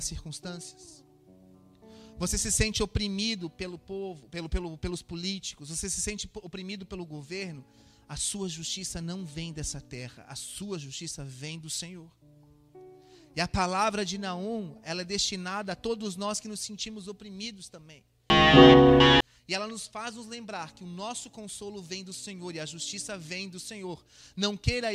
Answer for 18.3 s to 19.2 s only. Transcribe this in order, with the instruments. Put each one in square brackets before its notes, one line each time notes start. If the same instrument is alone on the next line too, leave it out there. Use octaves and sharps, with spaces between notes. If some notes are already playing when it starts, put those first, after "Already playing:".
Already playing: [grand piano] C#2 [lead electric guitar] D#3
[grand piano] C#3 B3 F#4
[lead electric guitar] C#3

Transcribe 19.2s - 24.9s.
E ela nos faz nos lembrar que o nosso consolo vem do Senhor e a justiça vem do Senhor. Não queira